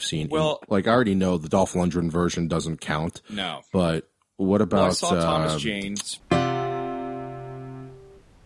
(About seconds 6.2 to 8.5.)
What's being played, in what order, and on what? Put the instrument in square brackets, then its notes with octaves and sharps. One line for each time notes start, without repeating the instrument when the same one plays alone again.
[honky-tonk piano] C3 [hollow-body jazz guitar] F4 [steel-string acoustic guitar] G4 D5 F#5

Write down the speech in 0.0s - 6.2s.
seen? Well- like I already know the Dolph Lundgren version doesn't count, no but what about well, i saw thomas um, jane's